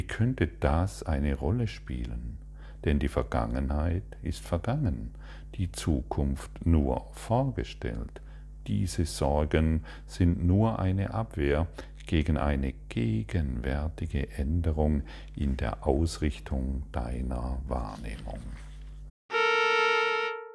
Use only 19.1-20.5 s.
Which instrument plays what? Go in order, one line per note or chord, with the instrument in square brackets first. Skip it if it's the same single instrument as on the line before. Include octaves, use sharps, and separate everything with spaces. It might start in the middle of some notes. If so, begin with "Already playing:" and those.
[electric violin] A4 A#4